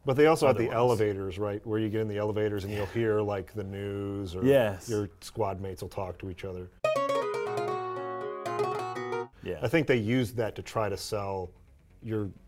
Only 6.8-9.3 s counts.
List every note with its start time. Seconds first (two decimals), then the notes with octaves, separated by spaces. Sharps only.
6.84 D#5
6.96 C#4 C#5
7.09 C#5
7.15 A#4
7.22 G#3 B4
7.34 A#4
7.46 A#2 F#4
7.57 F4
7.68 A#2 F#4
7.96 C#4
8.21 G#3
8.46 A#2 F4
8.59 G#4
8.63 F#4
8.71 A#2 G#4
8.79 F#4
8.95 B3 F#4
9.12 A#4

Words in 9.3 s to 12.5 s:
Yeah. I think they used that to try to sell you're